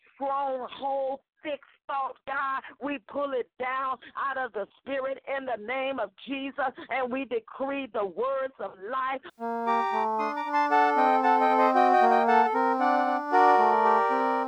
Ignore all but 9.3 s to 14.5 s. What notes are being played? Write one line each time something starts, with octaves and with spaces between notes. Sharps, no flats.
A#3
G4 A#5 D6
A3
D4 C6 D#6
A#5 D6
D4
A5 C6
A4 F#5 A5
C4 D#5 G5
A4 F#5 A5
D#5 G5
C4
C5 D#5
F#4 D#5 G5
D#5 G5
A#3
D#5 G5
A4 F#5 A5
A4
C4 A#4
D4 D5 F#5
D4
F#4 A#4 D5
A3
G4
C4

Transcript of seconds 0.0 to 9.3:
stronghold fixed thought, God, we pull it down out of the spirit in the name of Jesus, and we decree the words of life.